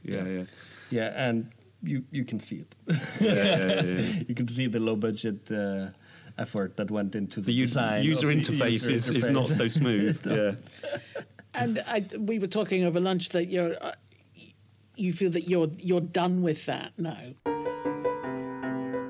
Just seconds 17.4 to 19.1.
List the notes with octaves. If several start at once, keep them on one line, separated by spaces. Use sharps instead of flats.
D3 A#4
B4
D3 B4
B4
C3
C3
B4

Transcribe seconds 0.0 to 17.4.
Yeah, yeah. Yeah, and you you can see it. yeah, yeah, yeah. you can see the low budget uh, effort that went into the, The design. user of the interface user is, is not so smooth. No. Yeah. And I, we were talking over lunch that you're, uh, you feel that you're you're done with that now.